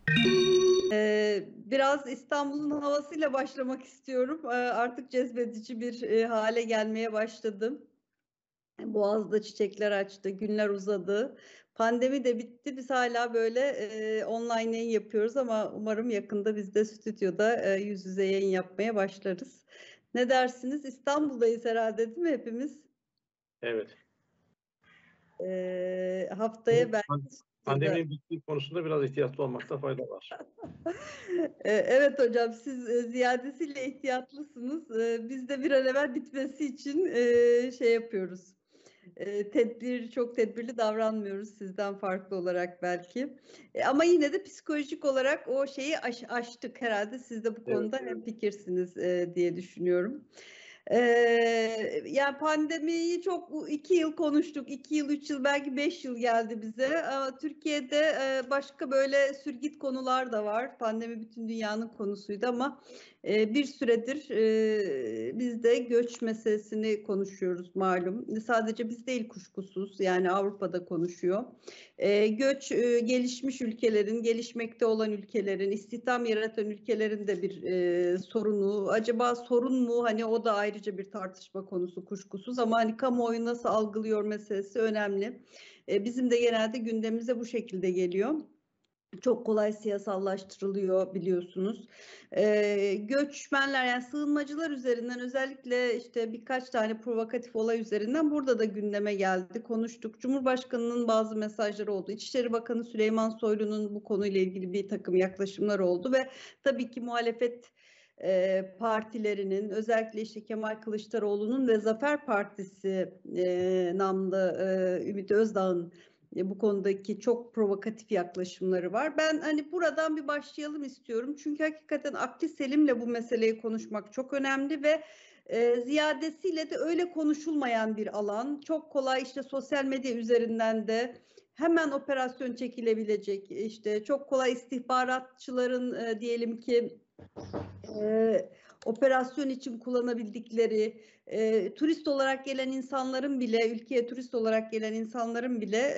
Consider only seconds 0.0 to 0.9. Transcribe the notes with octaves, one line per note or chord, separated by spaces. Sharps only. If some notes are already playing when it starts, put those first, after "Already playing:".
D#3
A#3
F#4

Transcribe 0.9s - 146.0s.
Biraz İstanbul'un havasıyla başlamak istiyorum. Artık cezbedici bir hale gelmeye başladım. Boğaz'da çiçekler açtı, günler uzadı. Pandemi de bitti. Biz hala böyle online yayın yapıyoruz ama umarım yakında biz de stüdyoda yüz yüze yayın yapmaya başlarız. Ne dersiniz? İstanbul'dayız herhalde değil mi hepimiz? Evet. E, haftaya ben Pandeminin bittiği konusunda biraz ihtiyatlı olmakta fayda var. Evet hocam siz e, ziyadesiyle ihtiyatlısınız. Biz de bir an evvel bitmesi için şey yapıyoruz tedbir çok tedbirli davranmıyoruz sizden farklı olarak belki. E, ama yine de psikolojik olarak o şeyi aş, aştık herhalde. Siz de bu konuda evet. hem fikirsiniz diye düşünüyorum. Ee, yani pandemiyi çok iki yıl konuştuk. iki yıl, üç yıl, belki beş yıl geldi bize. Ama Türkiye'de e, başka böyle sürgit konular da var. Pandemi bütün dünyanın konusuydu ama e, bir süredir e, biz de göç meselesini konuşuyoruz malum. Sadece biz değil kuşkusuz yani Avrupa'da konuşuyor. Göç gelişmiş ülkelerin, gelişmekte olan ülkelerin, istihdam yaratan ülkelerin de bir sorunu. Acaba sorun mu? Hani o da ayrı ayrıca bir tartışma konusu kuşkusuz ama hani kamuoyu nasıl algılıyor meselesi önemli. E, bizim de genelde gündemimize bu şekilde geliyor çok kolay siyasallaştırılıyor biliyorsunuz. Ee, göçmenler yani sığınmacılar üzerinden özellikle işte birkaç tane provokatif olay üzerinden burada da gündeme geldi. Konuştuk. Cumhurbaşkanının bazı mesajları oldu. İçişleri Bakanı Süleyman Soylu'nun bu konuyla ilgili bir takım yaklaşımlar oldu ve tabii ki muhalefet e, partilerinin özellikle işte Kemal Kılıçdaroğlu'nun ve Zafer Partisi e, namlı e, Ümit Özdağ'ın e, bu konudaki çok provokatif yaklaşımları var. Ben hani buradan bir başlayalım istiyorum. Çünkü hakikaten akli selimle bu meseleyi konuşmak çok önemli ve e, ziyadesiyle de öyle konuşulmayan bir alan. Çok kolay işte sosyal medya üzerinden de hemen operasyon çekilebilecek işte çok kolay istihbaratçıların e, diyelim ki e, operasyon için kullanabildikleri, e, turist olarak gelen insanların bile, ülkeye turist olarak gelen insanların bile